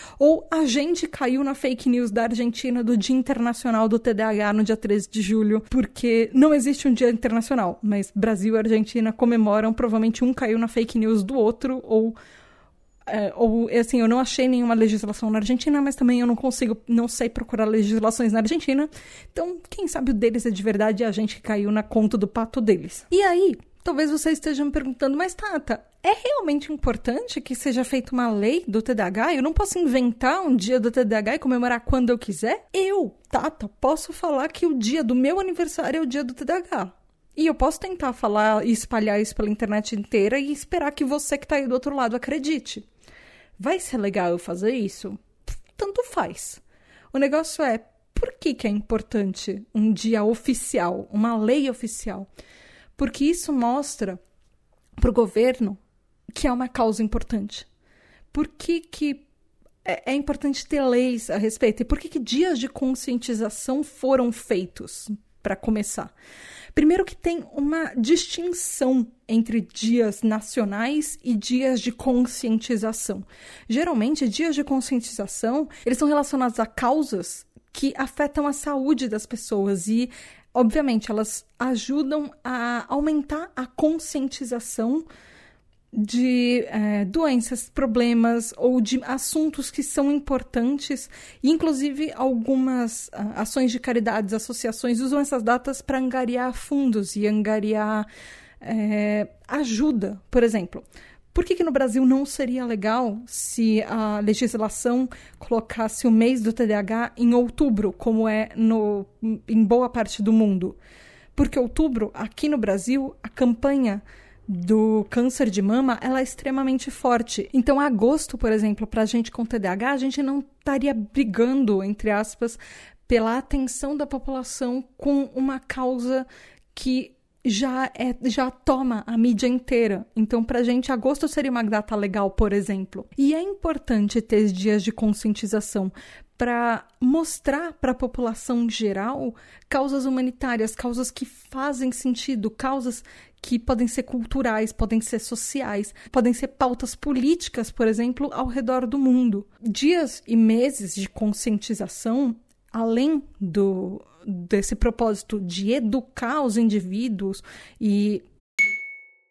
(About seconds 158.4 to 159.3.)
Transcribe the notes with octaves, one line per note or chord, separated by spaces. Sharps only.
C#7